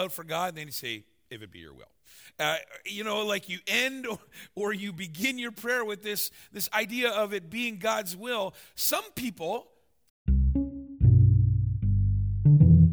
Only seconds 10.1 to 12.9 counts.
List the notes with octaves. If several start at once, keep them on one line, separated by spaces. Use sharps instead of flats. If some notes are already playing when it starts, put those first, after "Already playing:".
C2
C#4
B1 G2 B2
G1
D3
F2 B2 D#3 E3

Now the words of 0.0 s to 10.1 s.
out for God, and then you say, if it be your will. Uh, you know, like you end or, or you begin your prayer with this, this idea of it being God's will. Some people,